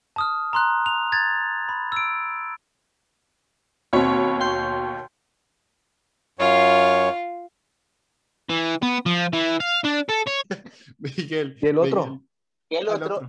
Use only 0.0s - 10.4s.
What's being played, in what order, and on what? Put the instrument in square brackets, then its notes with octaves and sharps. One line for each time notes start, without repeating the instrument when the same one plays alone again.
[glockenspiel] A5 D#6 F6
A#5 C6 F#6
F7
G#6 A6
B5
E6 D7
[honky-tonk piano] D#2 B2 C#5 [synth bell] C4 B5
[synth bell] G5 C6 G6
[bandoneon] F#2 C#5 [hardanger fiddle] F4 F5
[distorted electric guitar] E3
B3
F3
E3
F5
D4
A4
C#5